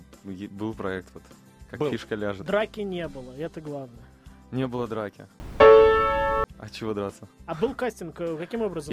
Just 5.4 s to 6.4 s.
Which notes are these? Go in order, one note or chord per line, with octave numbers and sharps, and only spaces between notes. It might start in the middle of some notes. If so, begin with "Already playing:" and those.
A4 C#5